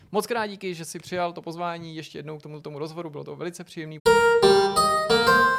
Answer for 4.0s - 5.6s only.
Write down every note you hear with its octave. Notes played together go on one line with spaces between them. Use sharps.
A#4
G3
D#5
A#3
C5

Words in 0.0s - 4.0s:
Moc krát díky, že si přijal to pozvání ještě jednou k tomu, tomu rozhovoru. Bylo to velice příjemné.